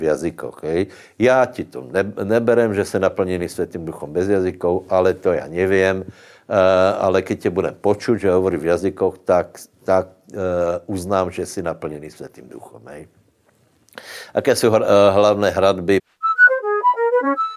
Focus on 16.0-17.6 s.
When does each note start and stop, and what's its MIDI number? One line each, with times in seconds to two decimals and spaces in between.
16.22 16.31 88
16.36 16.46 90
16.49 16.59 72
16.62 16.79 68
16.82 16.94 83
16.96 17.08 70
17.11 17.20 71
17.22 17.32 61
17.37 17.53 88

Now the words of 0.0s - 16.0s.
v jazykoch. Hej. Já ti to ne, neberem, že se naplněni světým duchem bez jazykov, ale to já nevím. Uh, ale keď tě budem počuť, že hovorí v jazykoch, tak, tak uh, uznám, že jsi naplněný světým duchem. Hej. Aké jsou uh, hlavné hradby